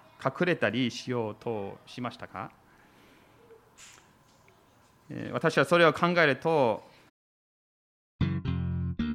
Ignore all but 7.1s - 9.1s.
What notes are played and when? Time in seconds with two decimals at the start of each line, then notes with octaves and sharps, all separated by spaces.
8.21 F#2 C#3 E3
8.45 F2 C3
8.99 D2 A#3